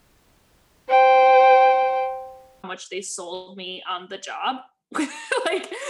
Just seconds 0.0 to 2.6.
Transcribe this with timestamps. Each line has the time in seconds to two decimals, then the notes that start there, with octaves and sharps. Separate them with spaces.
0.89 C5 G5